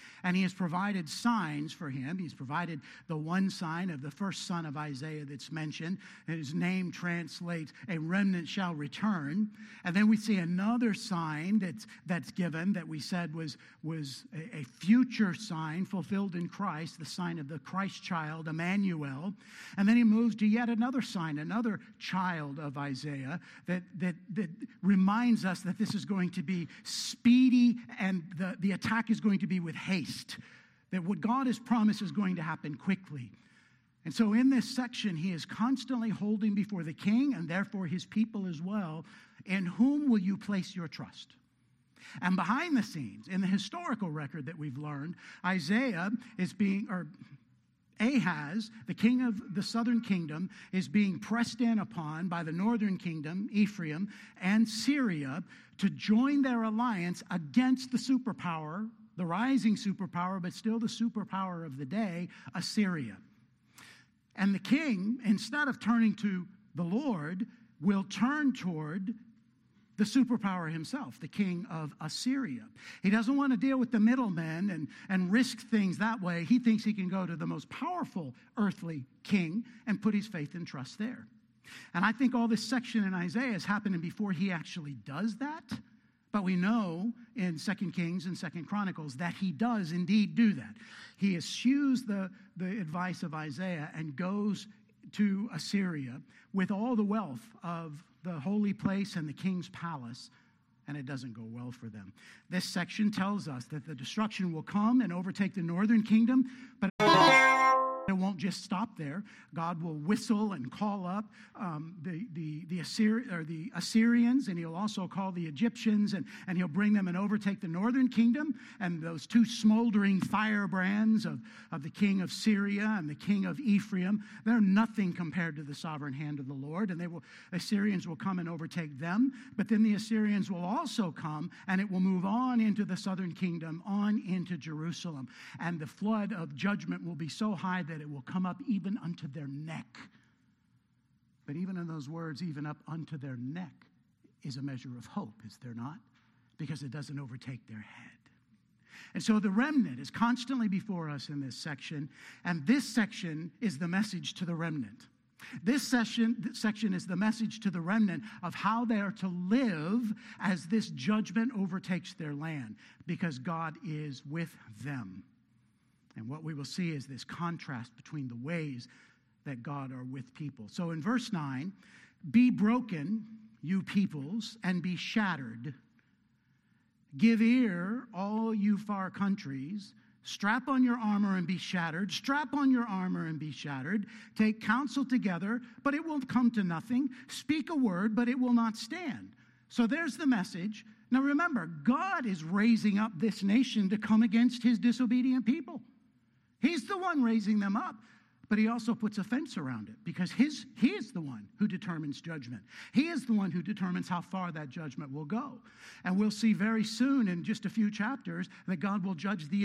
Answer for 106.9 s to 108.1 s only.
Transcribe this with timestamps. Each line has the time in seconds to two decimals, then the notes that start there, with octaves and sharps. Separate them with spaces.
107.00 G#3
107.07 E4
107.14 F#3
107.20 E4
107.27 C4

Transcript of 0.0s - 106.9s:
And he has provided signs for him. He's provided the one sign of the first son of Isaiah that's mentioned. His name translates, a remnant shall return. And then we see another sign that's, that's given that we said was, was a, a future sign fulfilled in Christ, the sign of the Christ child, Emmanuel. And then he moves to yet another sign, another child of Isaiah that, that, that reminds us that this is going to be speedy and the, the attack is going to be with haste that what God has promised is going to happen quickly. And so in this section, he is constantly holding before the king and therefore his people as well. In whom will you place your trust? And behind the scenes, in the historical record that we've learned, Isaiah is being, or Ahaz, the king of the southern kingdom, is being pressed in upon by the northern kingdom, Ephraim, and Syria to join their alliance against the superpower the rising superpower, but still the superpower of the day, Assyria. And the king, instead of turning to the Lord, will turn toward the superpower himself, the king of Assyria. He doesn't want to deal with the middlemen and, and risk things that way. He thinks he can go to the most powerful earthly king and put his faith and trust there. And I think all this section in Isaiah is happening before he actually does that. But we know in Second Kings and Second Chronicles that he does indeed do that. He eschews the, the advice of Isaiah and goes to Assyria with all the wealth of the holy place and the king's palace and it doesn't go well for them. This section tells us that the destruction will come and overtake the northern kingdom, but